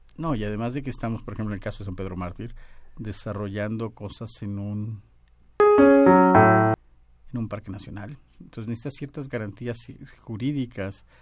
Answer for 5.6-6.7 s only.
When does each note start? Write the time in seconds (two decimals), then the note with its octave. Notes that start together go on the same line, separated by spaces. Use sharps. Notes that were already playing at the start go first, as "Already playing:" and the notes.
Already playing: G#4
5.78 C#4
6.06 F#3
6.35 A2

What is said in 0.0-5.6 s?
No, y además de que estamos, por ejemplo, en el caso de San Pedro Mártir, desarrollando cosas en un